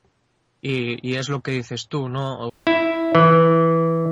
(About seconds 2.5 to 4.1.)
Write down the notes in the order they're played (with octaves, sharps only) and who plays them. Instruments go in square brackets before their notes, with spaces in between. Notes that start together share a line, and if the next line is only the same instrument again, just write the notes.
[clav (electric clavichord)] E4
E3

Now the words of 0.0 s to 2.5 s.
Y, es lo que dices tú, ¿no?